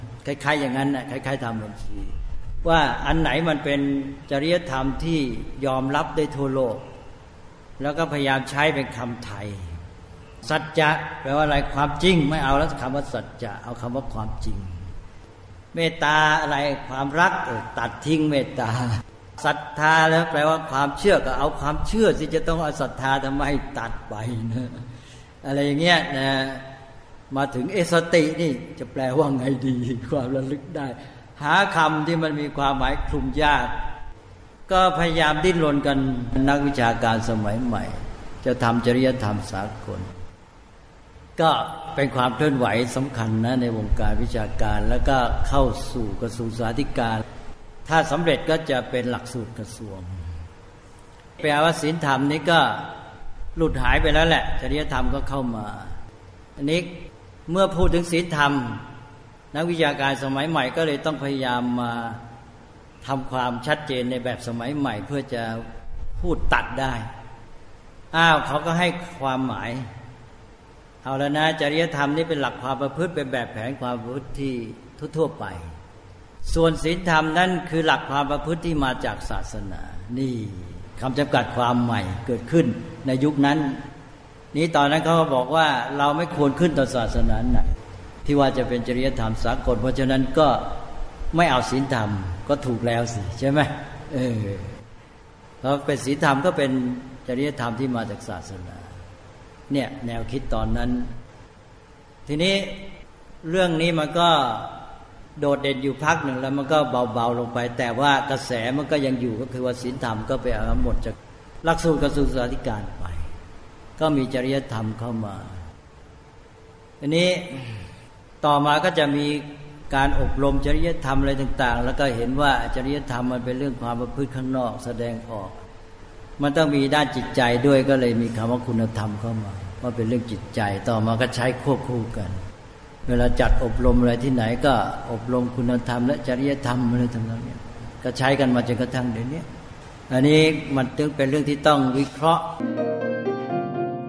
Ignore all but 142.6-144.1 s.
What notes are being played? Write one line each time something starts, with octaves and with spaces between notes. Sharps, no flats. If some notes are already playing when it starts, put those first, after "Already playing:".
Already playing: A#2 C4 D#4
A#3 D#5
A#2 C5
C3 G4
G1 F4
C3 F4